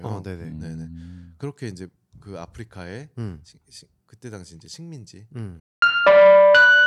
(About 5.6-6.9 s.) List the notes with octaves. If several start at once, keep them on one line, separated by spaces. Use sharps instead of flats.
F6
D5 B5
F#6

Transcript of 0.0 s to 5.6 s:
어, 네네. 네네. 음. 그렇게 이제 그 아프리카에 음. 시, 시, 그때 당시 이제 식민지 음.